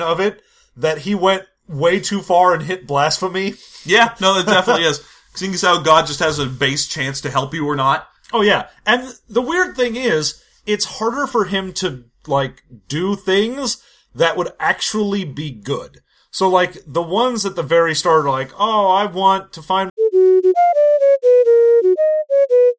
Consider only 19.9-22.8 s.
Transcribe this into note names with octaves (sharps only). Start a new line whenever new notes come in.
A4
F#4
F#4
F5
D5
C#5
B4
A#4
F#4
D#5
C#5
B4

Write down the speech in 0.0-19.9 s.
of it, that he went way too far and hit blasphemy. Yeah, no, it definitely is. Seeing as how God just has a base chance to help you or not. Oh yeah. And the weird thing is, it's harder for him to like do things that would actually be good. So like the ones at the very start are like, oh, I want to find